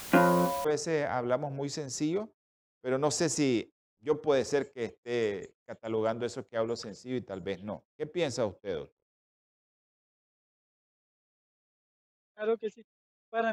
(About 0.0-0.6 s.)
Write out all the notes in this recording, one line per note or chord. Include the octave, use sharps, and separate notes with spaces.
F2 C#5 F5 B5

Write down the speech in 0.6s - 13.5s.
veces hablamos muy sencillo, pero no sé si yo puede ser que esté catalogando eso que hablo sencillo y tal vez no. ¿Qué piensa usted, doctor? Claro que sí. Para